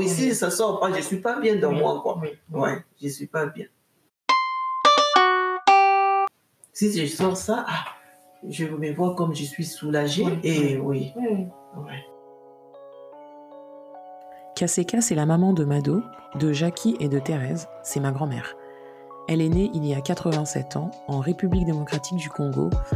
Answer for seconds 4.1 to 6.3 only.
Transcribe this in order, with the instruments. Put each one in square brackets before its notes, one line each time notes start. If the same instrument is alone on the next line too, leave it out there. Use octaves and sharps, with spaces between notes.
[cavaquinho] C6
D5
D5
F#4
G4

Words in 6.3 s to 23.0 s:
Si je sors ça, ah, je me vois comme je suis soulagée. Oui, Et oui, Oui, oui. ouais. Kaseka, c'est la maman de Mado, de Jackie et de Thérèse, c'est ma grand-mère. Elle est née il y a 87 ans en République démocratique du Congo,